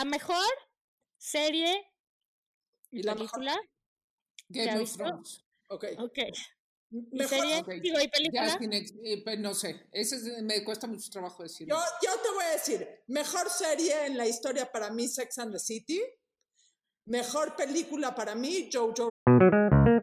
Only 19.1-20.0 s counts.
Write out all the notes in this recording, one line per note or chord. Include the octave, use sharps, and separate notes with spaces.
B2
F#3
G#3
C#2
A#3